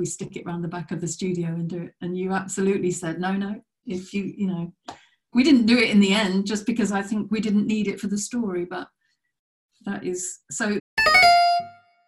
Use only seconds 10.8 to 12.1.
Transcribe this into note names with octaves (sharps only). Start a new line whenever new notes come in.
A5
D#5
F#5
F5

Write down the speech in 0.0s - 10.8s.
we stick it around the back of the studio and do it. And you absolutely said, no, no. If you, you know, we didn't do it in the end just because I think we didn't need it for the story. But that is so.